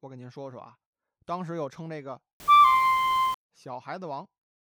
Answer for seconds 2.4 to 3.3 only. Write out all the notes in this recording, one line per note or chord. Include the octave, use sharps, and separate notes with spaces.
D6
C6